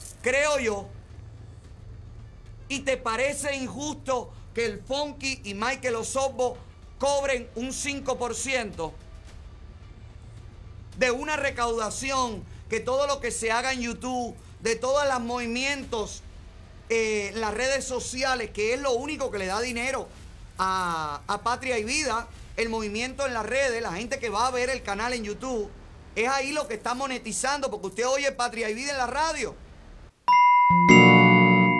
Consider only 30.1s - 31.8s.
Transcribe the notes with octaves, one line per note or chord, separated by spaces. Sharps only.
B5 C7
F3
B1 A#3 D4 F#4 C7 C#7 F7